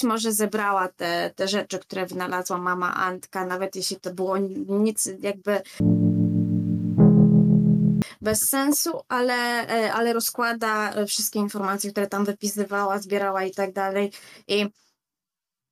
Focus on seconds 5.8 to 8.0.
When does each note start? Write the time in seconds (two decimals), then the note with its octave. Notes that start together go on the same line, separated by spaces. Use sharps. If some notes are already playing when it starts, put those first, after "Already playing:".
Already playing: A2 F3 A3 D4
6.97 C3 E3 G#3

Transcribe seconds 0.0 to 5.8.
może zebrała te, te rzeczy, które wynalazła mama Antka, nawet jeśli to było nic jakby